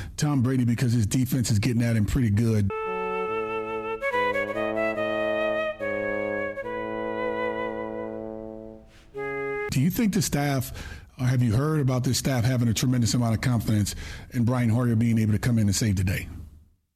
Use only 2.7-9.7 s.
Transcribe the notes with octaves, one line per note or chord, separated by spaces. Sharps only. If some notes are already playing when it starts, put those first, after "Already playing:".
Already playing: A4
F#3
A2
C#5
G#2 B4
C#5
C#5
A2 D#5
E5
A2 D#5
G#2 C#5
C#5
A2 B4
C#3 G#4